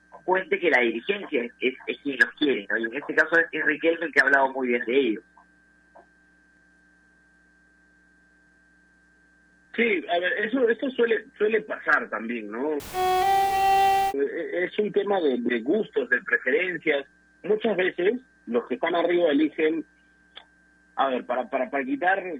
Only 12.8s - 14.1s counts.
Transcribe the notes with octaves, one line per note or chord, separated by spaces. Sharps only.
F#4
G4
G4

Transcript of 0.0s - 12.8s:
cuente que la dirigencia es, quien los quiere, ¿no? Y en este caso es Enrique el que ha hablado muy bien de ellos. Sí, a ver, eso, eso suele, suele pasar también, ¿no?